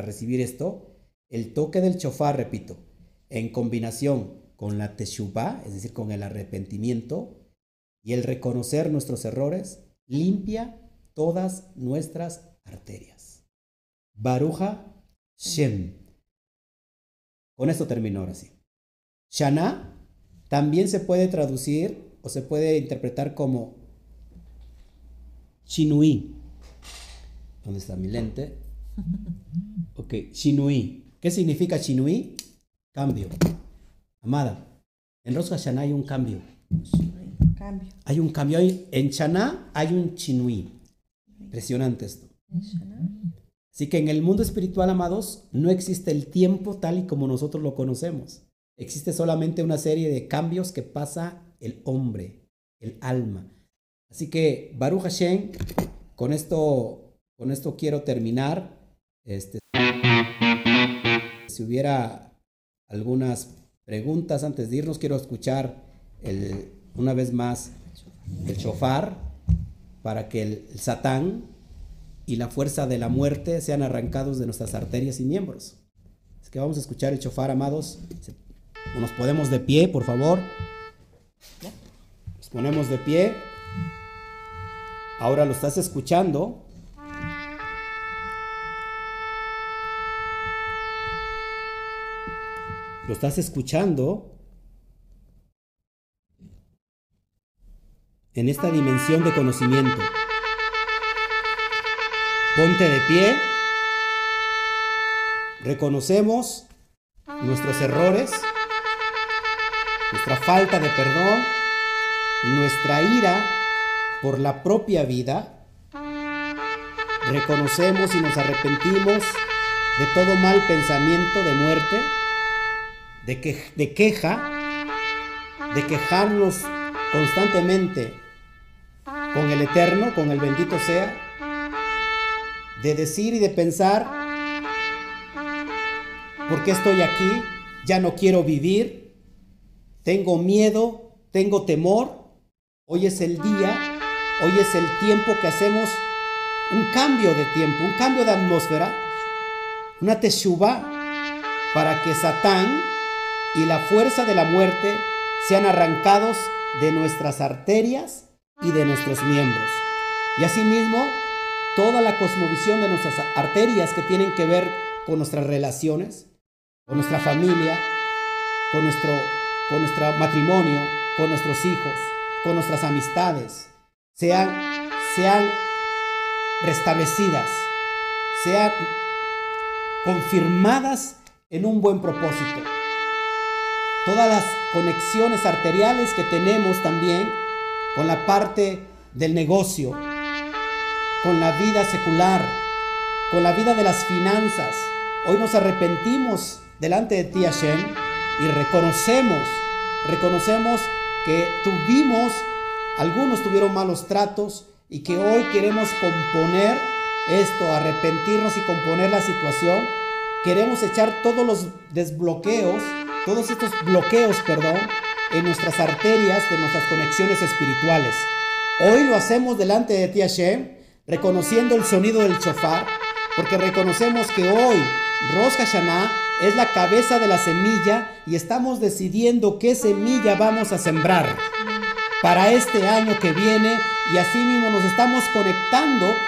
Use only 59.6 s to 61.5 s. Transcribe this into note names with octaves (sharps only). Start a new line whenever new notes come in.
C3
B2
B2
A#2
A#2
A#2
B2
A#2